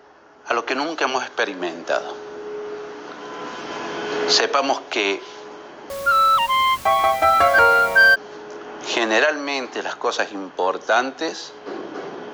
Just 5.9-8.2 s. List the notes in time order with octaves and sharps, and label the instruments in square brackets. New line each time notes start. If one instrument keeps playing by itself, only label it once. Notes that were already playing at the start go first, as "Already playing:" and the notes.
Already playing: [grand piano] C#5
[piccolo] F6
E6
A#5
C6
[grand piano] E5 G5 [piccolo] C#6
[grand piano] E5 G5
[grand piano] E5 G5 [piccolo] E6
[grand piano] C#5 F5
[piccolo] G6
[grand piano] A#4 C#5 [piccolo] F6
[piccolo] G6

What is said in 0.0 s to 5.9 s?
lo que nunca hemos experimentado. Sepamos que